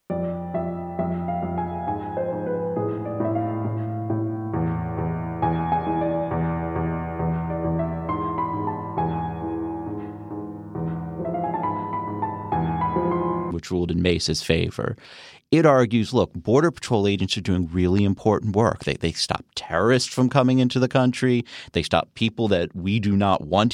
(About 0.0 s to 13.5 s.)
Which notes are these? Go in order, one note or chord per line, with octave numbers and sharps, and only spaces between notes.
F2 D5
F2 E5
F2 E5
F5
F2
G#5
G#2 G#5
C5
G#2
B4
A2 G#4
D5
A2 E5
F5
A2
A2
E2
E2
E2 G#5
G#5
E3
D5
E2
E2
E2
D5
E2
E5
G#2 C6
B5
G#2
A5
E2 G#5
E3
G#2
G#2
E2
F3
E5
F5
G#5
A5
G#2 B5
B5
G#2
A5
E2 G#5
B5
F3
C6